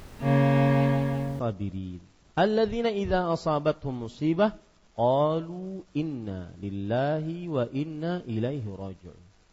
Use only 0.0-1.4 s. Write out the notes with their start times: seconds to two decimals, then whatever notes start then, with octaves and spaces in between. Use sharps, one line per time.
0.21 C#3 A#3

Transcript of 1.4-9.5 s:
sabirin alladzina idza asabatuhum musibah qalu inna lillahi wa inna ilaihi raji'un."